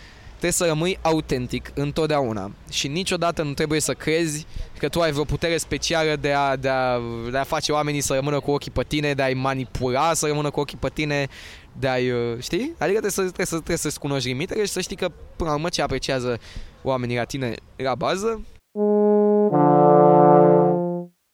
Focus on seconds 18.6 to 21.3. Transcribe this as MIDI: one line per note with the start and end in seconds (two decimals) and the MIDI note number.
18.77 19.47 56
19.50 20.71 50
19.50 21.01 53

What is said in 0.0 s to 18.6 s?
trebuie să rămâi autentic întotdeauna și niciodată nu trebuie să crezi că tu ai vreo putere specială de a, de a, de a face oamenii să rămână cu ochii pe tine, de a-i manipula să rămână cu ochii pe tine. de a știi? Adică trebuie să, trebuie, să, trebuie să-ți cunoști limitele și să știi că până la urmă ce apreciază oamenii la tine la bază